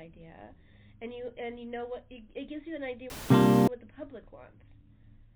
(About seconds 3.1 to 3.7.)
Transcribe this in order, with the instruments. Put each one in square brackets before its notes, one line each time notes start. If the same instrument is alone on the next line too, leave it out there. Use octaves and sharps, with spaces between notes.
[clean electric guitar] C3 G3 A#3 D4 F4